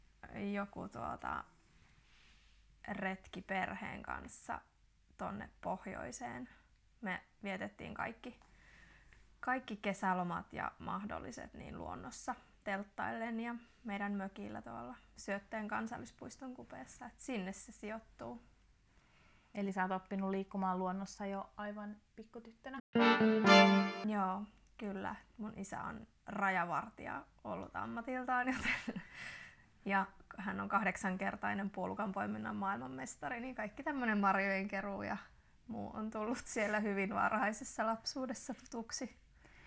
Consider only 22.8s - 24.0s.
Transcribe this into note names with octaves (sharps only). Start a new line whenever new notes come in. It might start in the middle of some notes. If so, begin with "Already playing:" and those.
G3 A#3 D4 A4
A3
G3 D4 F4 A4 D5 F5